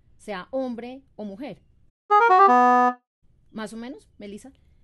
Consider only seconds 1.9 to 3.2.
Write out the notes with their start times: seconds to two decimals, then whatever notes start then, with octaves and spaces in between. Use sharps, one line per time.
2.11 G#4
2.20 A#4
2.29 F#4
2.39 G4
2.48 B3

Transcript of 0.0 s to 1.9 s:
sea hombre o mujer.